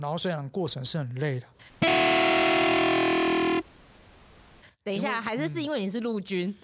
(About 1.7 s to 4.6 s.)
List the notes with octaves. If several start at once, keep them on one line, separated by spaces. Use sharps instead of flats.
E4 F#4